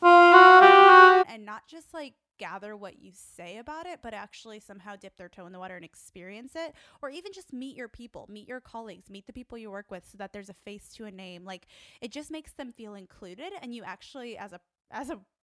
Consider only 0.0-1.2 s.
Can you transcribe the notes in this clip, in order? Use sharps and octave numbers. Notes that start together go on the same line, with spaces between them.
F4
F#4
G4
F#4